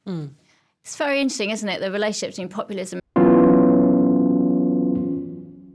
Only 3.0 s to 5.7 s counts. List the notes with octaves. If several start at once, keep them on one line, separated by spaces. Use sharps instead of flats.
E3 F#3 B3 C#4 F4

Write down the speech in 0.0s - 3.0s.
Hmm. It's very interesting, isn't it, the relationship between populism